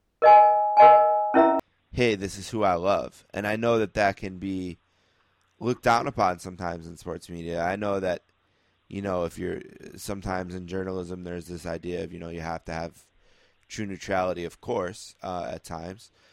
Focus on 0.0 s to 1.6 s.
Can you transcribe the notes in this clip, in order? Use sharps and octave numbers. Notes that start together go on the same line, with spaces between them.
A#4 D#5 G#5
A#4 D#5 G#5
C#4 E4 A#4 E5 A#5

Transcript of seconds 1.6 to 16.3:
"Hey, this is who I love," and I know that that can be looked down upon sometimes in sports media. I know that you know if you're sometimes in journalism, there's this idea of you know you have to have true neutrality, of course, uh, at times.